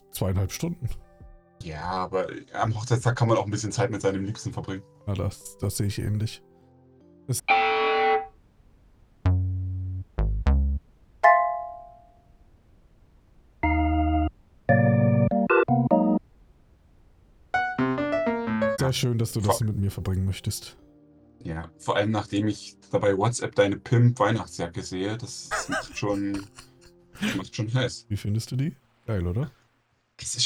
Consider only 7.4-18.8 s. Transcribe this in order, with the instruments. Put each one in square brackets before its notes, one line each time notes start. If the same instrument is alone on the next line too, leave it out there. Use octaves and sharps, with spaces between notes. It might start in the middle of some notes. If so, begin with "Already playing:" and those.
[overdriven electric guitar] A4 G5
[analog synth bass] F#2
G#1
C#2
[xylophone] E5 F5 G#5 C6 A6 B6
[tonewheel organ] D#2 D#4 F5
A2 C3 F#3 A#3 D5
G3 A#3
F4 G4 A#4 B4 A5
C3 A#3 B3
F#3 G#3 A#3 D#4
[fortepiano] F#5
C3
D4
E5
A#3
A2
C#5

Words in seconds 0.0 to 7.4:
zweieinhalb Stunden. Ja, aber am Hochzeitstag kann man auch ein bisschen Zeit mit seinem Liebsten verbringen. Ja, das, das sehe ich ähnlich. Ist